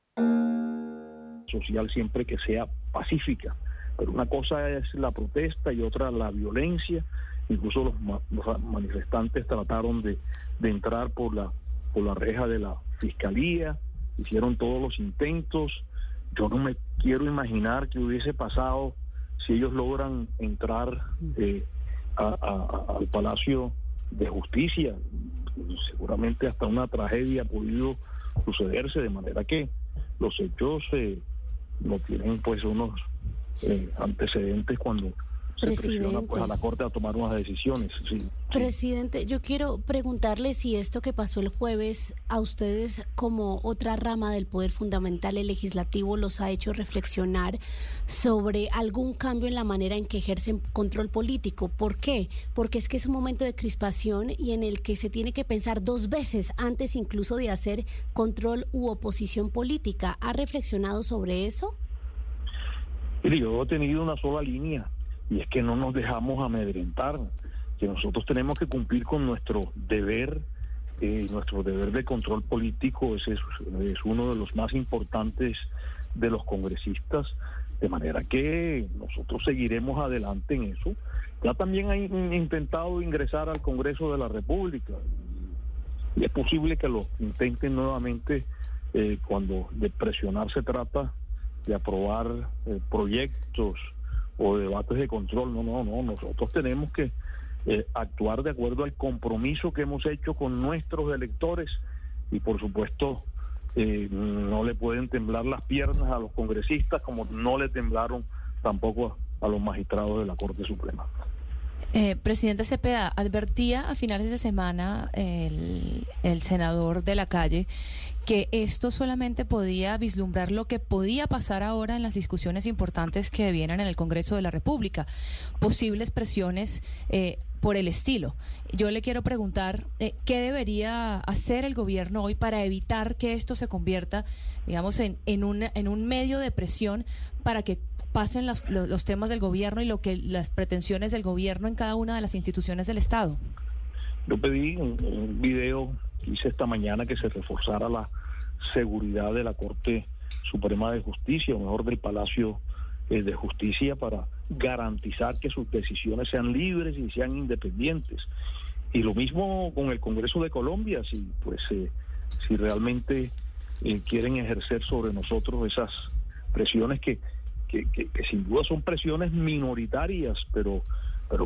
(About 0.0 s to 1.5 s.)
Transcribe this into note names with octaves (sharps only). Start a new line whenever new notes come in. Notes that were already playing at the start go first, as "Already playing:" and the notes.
D#2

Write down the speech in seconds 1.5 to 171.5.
social siempre que sea pacífica. Pero una cosa es la protesta y otra la violencia. Incluso los, manifestantes trataron de, de entrar por la, por la reja de la fiscalía, hicieron todos los intentos. Yo no me quiero imaginar que hubiese pasado si ellos logran entrar eh, al Palacio de Justicia, seguramente hasta una tragedia ha podido sucederse, de manera que los hechos eh, no tienen pues unos eh, antecedentes cuando se presiona pues, a la Corte a tomar unas decisiones. Sí, Presidente, yo quiero preguntarle si esto que pasó el jueves a ustedes como otra rama del poder fundamental, el legislativo, los ha hecho reflexionar sobre algún cambio en la manera en que ejercen control político. ¿Por qué? Porque es que es un momento de crispación y en el que se tiene que pensar dos veces antes incluso de hacer control u oposición política. ¿Ha reflexionado sobre eso? Yo he tenido una sola línea y es que no nos dejamos amedrentar, que nosotros tenemos que cumplir con nuestro deber, eh, nuestro deber de control político, ese es, es uno de los más importantes de los congresistas, de manera que nosotros seguiremos adelante en eso. Ya también han intentado ingresar al Congreso de la República y es posible que lo intenten nuevamente eh, cuando de presionar se trata de aprobar eh, proyectos o debates de control. No, no, no. Nosotros tenemos que eh, actuar de acuerdo al compromiso que hemos hecho con nuestros electores y por supuesto eh, no le pueden temblar las piernas a los congresistas como no le temblaron tampoco a, a los magistrados de la Corte Suprema. Eh, presidente Cepeda, advertía a finales de semana el, senador de la calle que esto solamente podía vislumbrar lo que podía pasar ahora en las discusiones importantes que vienen en el Congreso de la República, posibles presiones eh, por el estilo. Yo le quiero preguntar eh, qué debería hacer el gobierno hoy para evitar que esto se convierta, digamos, en un medio de presión para que pasen los, temas del gobierno y lo que las pretensiones del gobierno en cada una de las instituciones del Estado. Yo pedí un, un video hice esta mañana que se reforzara la seguridad de la Corte Suprema de Justicia, o mejor del Palacio eh, de Justicia, para garantizar que sus decisiones sean libres y sean independientes. Y lo mismo con el Congreso de Colombia, si pues eh, si realmente eh, quieren ejercer sobre nosotros esas presiones que, que, que, sin duda son presiones minoritarias, pero pero